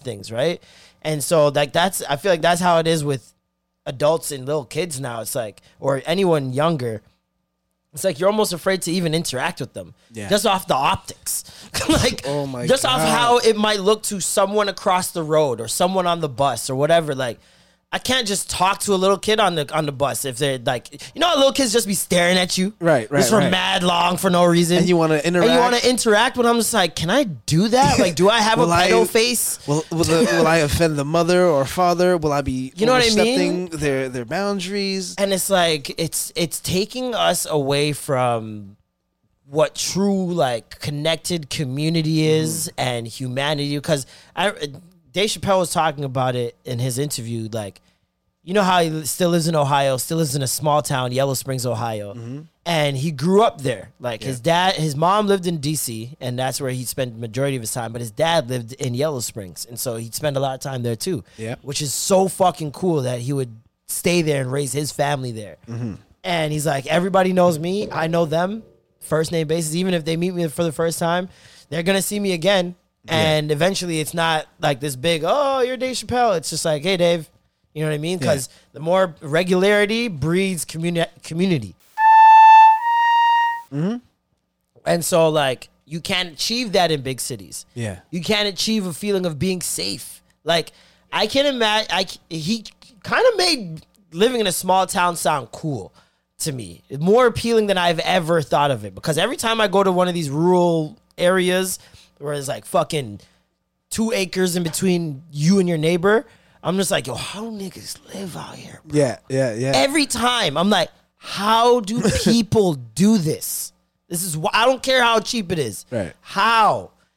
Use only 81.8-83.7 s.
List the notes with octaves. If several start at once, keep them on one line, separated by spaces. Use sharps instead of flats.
A5
A#5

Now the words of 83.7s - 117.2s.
Mm-hmm. And so, like, you can't achieve that in big cities. Yeah. You can't achieve a feeling of being safe. Like, I can imagine, I, he kind of made living in a small town sound cool to me. More appealing than I've ever thought of it. Because every time I go to one of these rural areas where it's like fucking two acres in between you and your neighbor, I'm just like, yo, how niggas live out here? bro? Yeah, yeah, yeah. Every time I'm like, how do people do this? This is why I don't care how cheap it is. Right. How?